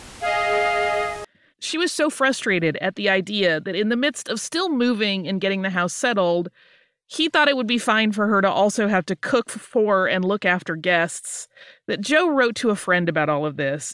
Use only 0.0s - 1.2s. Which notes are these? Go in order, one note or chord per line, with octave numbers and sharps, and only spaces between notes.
G#4 D#5 F5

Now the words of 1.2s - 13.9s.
She was so frustrated at the idea that in the midst of still moving and getting the house settled, he thought it would be fine for her to also have to cook for and look after guests. That Jo wrote to a friend about all of this.